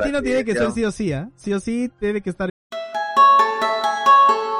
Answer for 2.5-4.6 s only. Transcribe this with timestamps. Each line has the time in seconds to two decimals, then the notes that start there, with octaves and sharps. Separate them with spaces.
2.72 E5
2.94 G#5
3.17 C#5
3.39 A4
3.62 E5
3.84 G#5
4.06 C#5
4.29 A4